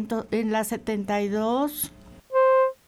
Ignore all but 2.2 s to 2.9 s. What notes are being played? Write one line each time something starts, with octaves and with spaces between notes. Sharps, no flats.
C5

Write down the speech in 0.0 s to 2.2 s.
en la 72.